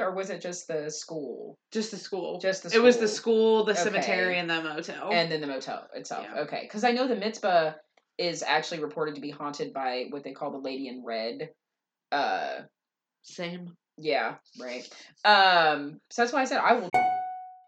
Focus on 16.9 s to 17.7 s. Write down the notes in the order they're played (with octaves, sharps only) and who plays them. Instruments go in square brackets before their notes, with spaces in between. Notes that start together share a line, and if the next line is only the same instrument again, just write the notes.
[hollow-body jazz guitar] F#5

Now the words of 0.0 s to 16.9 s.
or was it just the school? Just the school. Just the School. It was the school. the Okay. cemetery, and the motel. and then the motel itself. Yeah. Okay, because I know the Mizpah is actually reported to be haunted by what they call the lady in red. Uh, Same. yeah, right. Um, so that's why I said I will